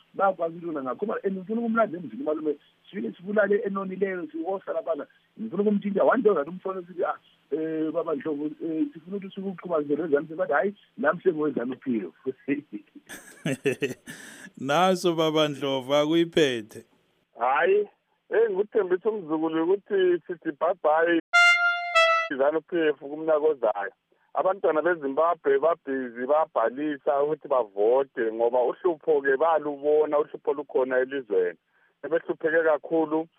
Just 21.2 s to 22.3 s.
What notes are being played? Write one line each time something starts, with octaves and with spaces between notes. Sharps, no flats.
F5
E5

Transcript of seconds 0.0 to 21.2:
bayakwazi intona ngakho. And ngifuna ukumlanda emzini umalume sifike sibulale enonileyo siwosa laphana. Ngifuna ukumtshintsha one day ngathi umfona sithi ah um baba nhlobo um sifuna ukuthi sikuqhubazele ezanu bathi hhayi nami sengowezanu uphilo? Naso baba ndlovu akuyiphethe. Hhayi eyi ngikuthembisa umzukulu ukuthi sithi bhabhayi